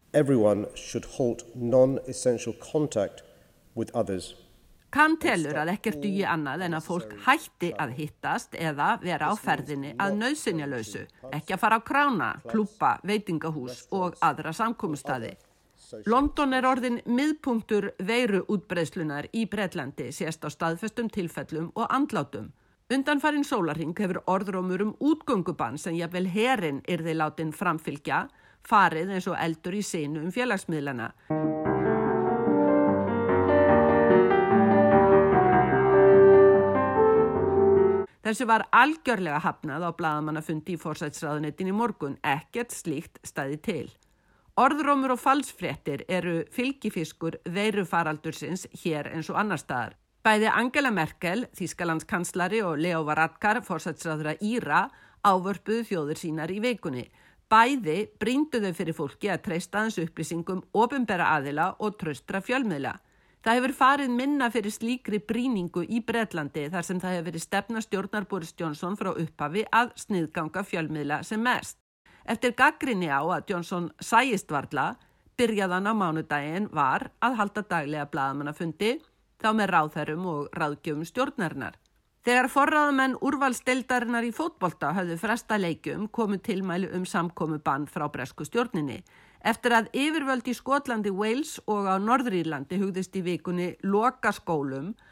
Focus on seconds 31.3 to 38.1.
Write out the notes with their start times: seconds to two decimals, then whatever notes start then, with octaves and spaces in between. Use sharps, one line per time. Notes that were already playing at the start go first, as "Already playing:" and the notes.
Already playing: D#3
31.44 D#3
31.65 C2 G4
31.85 A3
32.06 C3 F#4
32.26 A#3
32.46 G3 D4
32.68 C5
32.87 G2
33.07 A#3
33.29 F#2 C4
33.48 D4
33.68 D#2 A#3
33.89 D4
34.10 F#3
34.30 G4
34.51 A2 G3
34.71 D4
34.91 D#2 G3
35.12 D#2
35.32 C2 F#4
35.52 C2
35.72 C3 G4
35.92 D4
36.13 G2
36.33 D4
36.54 G2
36.75 C4
36.95 D#2 A4
37.15 D#2
37.35 F#2 G4
37.56 A3
37.76 F#3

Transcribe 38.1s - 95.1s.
Þessu var algjörlega hafnað á bladamannafundi í fórsætsraðunetin í morgun, ekkert slíkt staði til. Orðrómur og falsfréttir eru fylgifiskur veirufaraldursins hér eins og annar staðar. Bæði Angela Merkel, Þískalandskanslari og Leo Varadkar, fórsætsraðura Íra, ávörpuðu þjóður sínar í veikunni. Bæði brínduðu fyrir fólki að treysta hans upplýsingum, ofinbera aðila og tröstra fjölmiðla. Það hefur farið minna fyrir slíkri bríningu í Breitlandi þar sem það hefur verið stefna stjórnar Boris Johnson frá upphafi að sniðganga fjölmiðla sem mest. Eftir gaggrinni á að Johnson sæist varla, byrjaðan á mánudaginn var að halda daglega bladamannafundi þá með ráðherrum og ráðgjöfum stjórnarinnar. Þegar forraðamenn úrvalstildarinnar í fótbolta hafðu fresta leikum komu tilmæli um samkomi bann frá bresku stjórninni. Eftir að yfirvöld í Skotlandi, Wales og á Norðrýrlandi hugðist í vikunni loka skólum